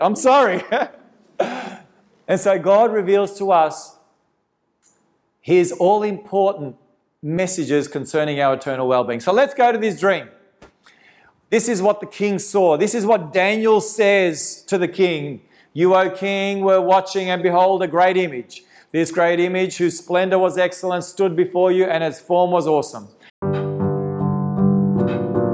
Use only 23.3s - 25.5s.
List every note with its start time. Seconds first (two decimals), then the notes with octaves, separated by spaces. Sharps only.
23.42 G2 D3 G3
23.80 G2 D3 G3
24.19 G2 D3 G3
24.57 G2 D3 G3
24.96 A#2 F#3 B3 D4
25.34 A#2 F#3 B3 D4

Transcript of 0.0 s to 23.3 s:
I'm sorry. and so God reveals to us his all important messages concerning our eternal well being. So let's go to this dream. This is what the king saw. This is what Daniel says to the king. You, O king, were watching, and behold, a great image. This great image, whose splendor was excellent, stood before you, and its form was awesome.